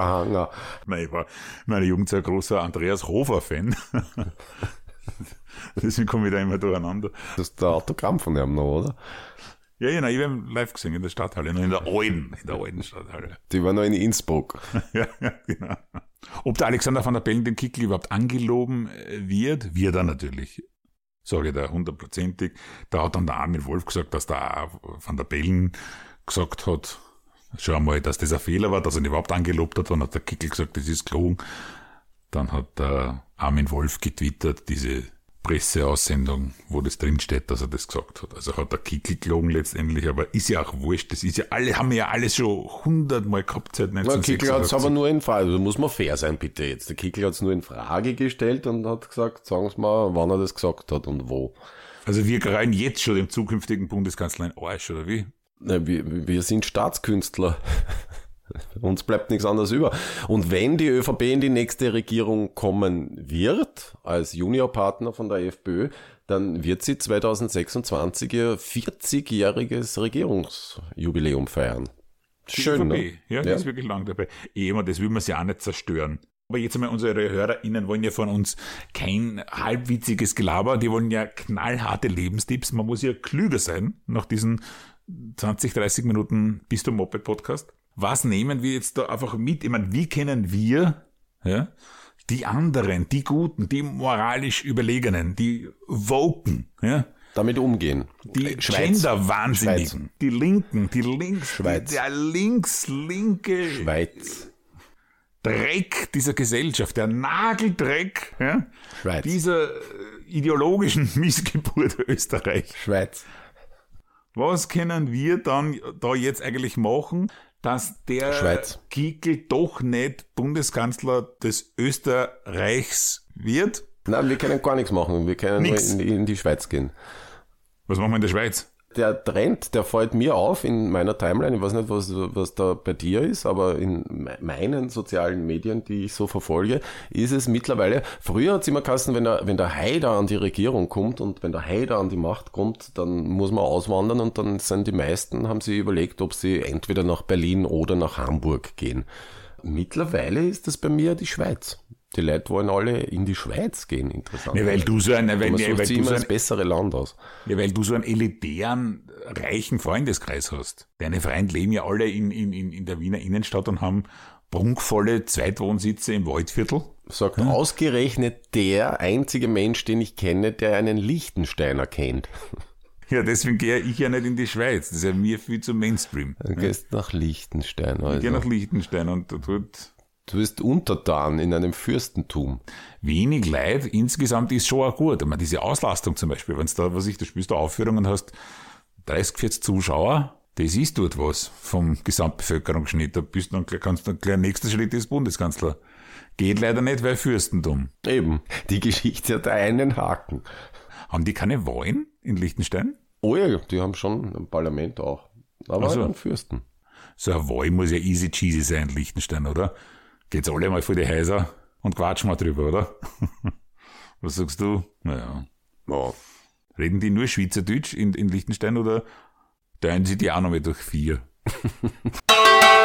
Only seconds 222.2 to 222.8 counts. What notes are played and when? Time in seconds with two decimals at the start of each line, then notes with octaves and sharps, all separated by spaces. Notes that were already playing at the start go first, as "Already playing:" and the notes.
222.29 A3
222.45 G4
222.62 A3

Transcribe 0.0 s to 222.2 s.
Hanger. Ich war meine Jugend sehr großer Andreas Hofer-Fan. Deswegen komme ich da immer durcheinander. Das ist der Autogramm von ihm noch, oder? Ja, genau, ich habe live gesehen in der Stadthalle, noch in der alten, in der alten Stadthalle. Die war noch in Innsbruck. ja, genau. Ob der Alexander van der Bellen den Kickel überhaupt angeloben äh, wird, wird er natürlich. Sage ich da hundertprozentig. Da hat dann der Armin Wolf gesagt, dass der van der Bellen gesagt hat, schon einmal, dass das ein Fehler war, dass er ihn überhaupt angelobt hat. Dann hat der Kickel gesagt, das ist gelogen. Dann hat der Armin Wolf getwittert, diese Presseaussendung, wo das drinsteht, dass er das gesagt hat. Also hat er Kickel gelogen letztendlich, aber ist ja auch wurscht. Das ist ja alle, haben wir ja alles schon hundertmal gehabt seit 1986. Kickel hat es aber nur in Frage, also muss man fair sein bitte jetzt. Der Kickel hat es nur in Frage gestellt und hat gesagt, sagen Sie mal, wann er das gesagt hat und wo. Also wir greifen jetzt schon dem zukünftigen Bundeskanzler ein Arsch, oder wie? Wir, wir sind Staatskünstler. Uns bleibt nichts anderes über. Und wenn die ÖVP in die nächste Regierung kommen wird, als Juniorpartner von der FPÖ, dann wird sie 2026 ihr 40-jähriges Regierungsjubiläum feiern. Schön, ne? Ja, die ja. ist wirklich lang dabei. Eh, das will man sie auch nicht zerstören. Aber jetzt einmal unsere HörerInnen wollen ja von uns kein halbwitziges Gelaber, die wollen ja knallharte Lebenstipps. Man muss ja klüger sein nach diesen 20, 30 Minuten Bist du Moped Podcast was nehmen wir jetzt da einfach mit? Ich meine, wie kennen wir ja, die anderen, die Guten, die moralisch Überlegenen, die Woken, ja, damit umgehen. Die Gender-Wahnsinnigen, die Linken, die Links, Schweiz. der links-linke Schweiz. Dreck dieser Gesellschaft, der Nageldreck ja, Schweiz. dieser ideologischen Missgeburt Österreich. Schweiz. Was können wir dann da jetzt eigentlich machen, dass der Schweiz. Kickel doch nicht Bundeskanzler des Österreichs wird? Nein, wir können gar nichts machen. Wir können Nix. nur in, in die Schweiz gehen. Was machen wir in der Schweiz? Der Trend, der fällt mir auf in meiner Timeline. Ich weiß nicht, was, was da bei dir ist, aber in meinen sozialen Medien, die ich so verfolge, ist es mittlerweile, früher hat es immer geheißen, wenn der, wenn der Haider an die Regierung kommt und wenn der Haider an die Macht kommt, dann muss man auswandern und dann sind die meisten, haben sie überlegt, ob sie entweder nach Berlin oder nach Hamburg gehen. Mittlerweile ist das bei mir die Schweiz. Die Leute wollen alle in die Schweiz gehen, interessant. Ja, weil du so ein, weil, man weil, du so ein, bessere Land aus. Ja, weil du so einen elitären, reichen Freundeskreis hast. Deine Freunde leben ja alle in, in, in der Wiener Innenstadt und haben prunkvolle Zweitwohnsitze im Waldviertel. Sagt hm? ausgerechnet der einzige Mensch, den ich kenne, der einen Lichtensteiner kennt. Ja, deswegen gehe ich ja nicht in die Schweiz. Das ist ja mir viel zu Mainstream. Du gehst nach Liechtenstein. Also. Ich gehe nach Liechtenstein und dort Du bist untertan in einem Fürstentum. Wenig Leid insgesamt ist schon auch gut. Ich meine, diese Auslastung zum Beispiel, wenn du da, was ich, du spielst da Aufführungen hast, 30, 40 Zuschauer, das ist dort was vom Gesamtbevölkerungsschnitt. Da bist du dann, kannst du dann gleich, nächster Schritt ist Bundeskanzler. Geht leider nicht, weil Fürstentum. Eben. Die Geschichte hat einen Haken. Haben die keine Wahlen in Liechtenstein? Oh ja, die haben schon ein Parlament auch. Aber Ach so. halt Fürsten. So ein Wahl muss ja easy cheesy sein in Liechtenstein, oder? Geht's alle mal vor die Häuser und quatschen mal drüber, oder? Was sagst du? Naja. Ja. Reden die nur Schweizerdeutsch in, in Liechtenstein oder teilen sie die auch noch mal durch vier?